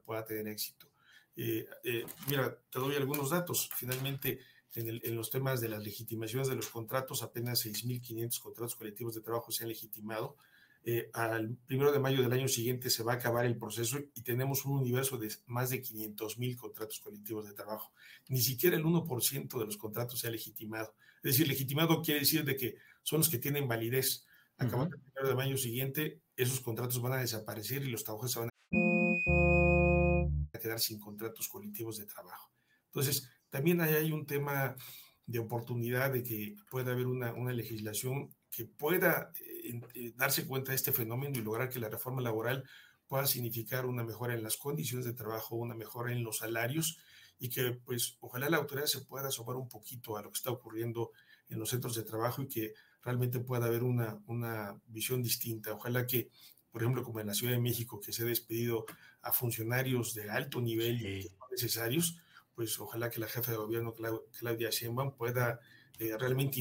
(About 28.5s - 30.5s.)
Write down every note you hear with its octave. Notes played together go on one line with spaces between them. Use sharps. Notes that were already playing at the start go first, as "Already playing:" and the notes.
F3 G#3 A3 D#7
D2 F3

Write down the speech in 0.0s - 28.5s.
pueda tener éxito. Eh, eh, mira, te doy algunos datos. Finalmente, en, los temas de las legitimaciones de los contratos, apenas 6.500 contratos colectivos de trabajo se han legitimado. Eh, al primero de mayo del año siguiente se va a acabar el proceso y tenemos un universo de más de 500.000 contratos colectivos de trabajo. Ni siquiera el 1% de los contratos se ha legitimado. Es decir, legitimado quiere decir de que son los que tienen validez. Acabando el primero de mayo siguiente, esos contratos van a desaparecer y los trabajadores se van